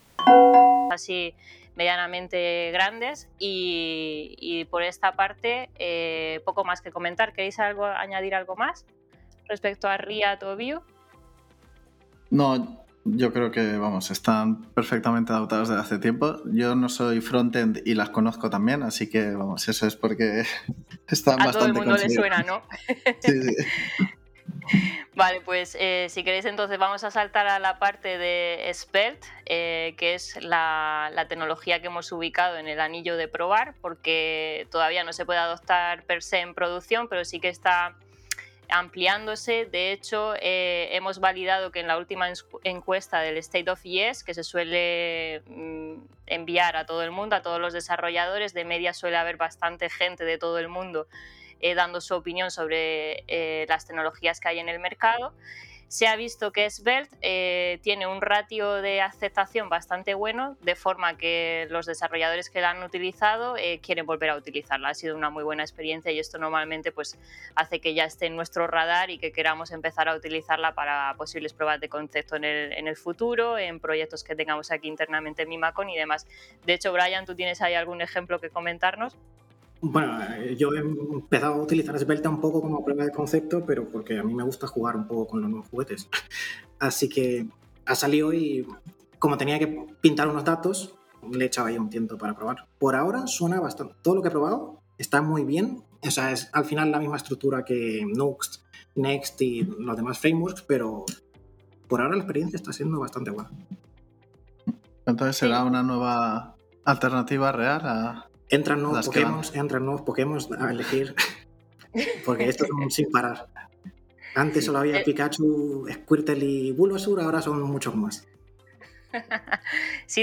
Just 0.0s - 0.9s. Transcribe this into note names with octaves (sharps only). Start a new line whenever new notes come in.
C#6
C#4 B4 F#5 B5
F#5 B5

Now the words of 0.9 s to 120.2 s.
así medianamente grandes. Y, por esta parte, eh, poco más que comentar. ¿Queréis algo, añadir algo más respecto a React o Vue? No, yo creo que, vamos, están perfectamente adaptados desde hace tiempo. Yo no soy frontend y las conozco también, así que, vamos, eso es porque están bastante A todo el mundo le suena, ¿no? sí, sí. Vale, pues eh, si queréis entonces vamos a saltar a la parte de Svelte, eh, que es la, la, tecnología que hemos ubicado en el anillo de probar, porque todavía no se puede adoptar per se en producción, pero sí que está ampliándose. De hecho, eh, hemos validado que en la última encuesta del State of ES, que se suele mm, enviar a todo el mundo, a todos los desarrolladores, de media suele haber bastante gente de todo el mundo eh, dando su opinión sobre eh, las tecnologías que hay en el mercado se ha visto que Svelte eh, tiene un ratio de aceptación bastante bueno, de forma que los desarrolladores que la han utilizado eh, quieren volver a utilizarla. Ha sido una muy buena experiencia y esto normalmente pues, hace que ya esté en nuestro radar y que queramos empezar a utilizarla para posibles pruebas de concepto en el, en el futuro, en proyectos que tengamos aquí internamente en Mimacon y demás. De hecho, Brian, ¿tú tienes ahí algún ejemplo que comentarnos? Bueno, eh, yo he empezado a utilizar Svelte un poco como prueba de concepto, pero porque a mí me gusta jugar un poco con los nuevos juguetes. Así que ha salido y como tenía que pintar unos datos, le he echado ahí un tiempo para probar. Por ahora suena bastante. Todo lo que he probado está muy bien. O sea, es al final la misma estructura que Nuxt, Next y los demás frameworks, pero por ahora la experiencia está siendo bastante buena. Entonces será una nueva alternativa real a, Entran nuevos Pokémon, entran nuevos Pokémon a elegir. Porque esto es sin parar. Antes solo había eh. Pikachu, Squirtle y Bulbasaur, ahora son muchos más. Sí,